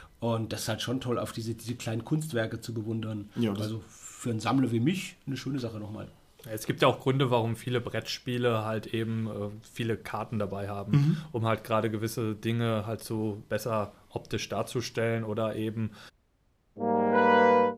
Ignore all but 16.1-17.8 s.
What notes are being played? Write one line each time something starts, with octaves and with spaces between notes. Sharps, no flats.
G#2 G3 A#3
B4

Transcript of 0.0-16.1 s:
Und das ist halt schon toll, auf diese, diese kleinen Kunstwerke zu bewundern. Ja, also für einen Sammler wie mich eine schöne Sache nochmal. Es gibt ja auch Gründe, warum viele Brettspiele halt eben äh, viele Karten dabei haben, um halt gerade gewisse Dinge halt so besser optisch darzustellen oder eben